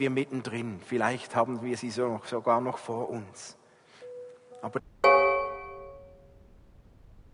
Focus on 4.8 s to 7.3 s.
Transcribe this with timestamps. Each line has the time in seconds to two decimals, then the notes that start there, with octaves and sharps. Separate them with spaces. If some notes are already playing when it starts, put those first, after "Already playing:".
5.04 G4 A4 C#5 F5 F#5 G#5